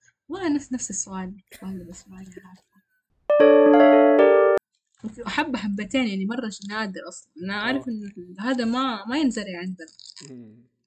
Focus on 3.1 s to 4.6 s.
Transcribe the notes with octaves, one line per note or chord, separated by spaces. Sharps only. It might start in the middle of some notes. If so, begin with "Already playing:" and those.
D5
D4 A4 C#5
D4
F5
C#5 E5
A4
G4 A#4 D5